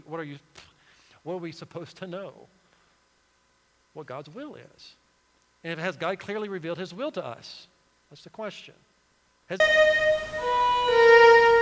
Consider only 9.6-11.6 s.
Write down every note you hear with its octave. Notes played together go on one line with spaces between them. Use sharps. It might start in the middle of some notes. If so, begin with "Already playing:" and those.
Already playing: D#5
B4
A#4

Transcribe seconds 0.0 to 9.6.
what are you what are we supposed to know? what God's will is. And has God clearly revealed his will to us? That's the question. Has